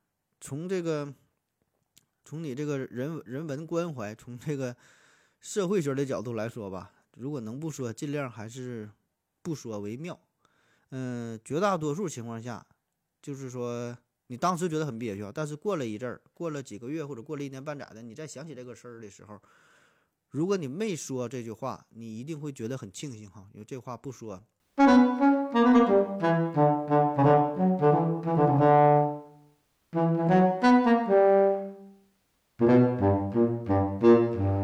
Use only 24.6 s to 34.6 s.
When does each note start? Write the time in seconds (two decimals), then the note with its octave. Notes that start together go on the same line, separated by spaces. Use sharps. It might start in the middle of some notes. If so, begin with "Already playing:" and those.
24.79 C#4
24.87 B3
25.20 C#4
25.54 A#3
25.64 B3
25.74 A#3
25.88 G3
26.22 E3
26.56 D3
26.89 D3
27.17 C#3
27.24 D3
27.58 F#3
27.81 D3
27.92 E3
28.25 E3
28.37 D3
28.47 C#3
28.59 D3
29.95 E3
30.17 E3
30.29 F#3
30.63 B3
30.86 A#3
31.08 G3
32.61 A#2
32.67 B2
33.01 G2
33.34 A#2
33.68 G2
34.03 A#2
34.36 G2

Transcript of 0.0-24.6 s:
从这个，从你这个人人文关怀，从这个社会学的角度来说吧，如果能不说，尽量还是不说为妙。嗯，绝大多数情况下，就是说。你当时觉得很憋屈，但是过了一阵儿，过了几个月或者过了一年半载的，你再想起这个事儿的时候，如果你没说这句话，你一定会觉得很庆幸哈，因为这话不说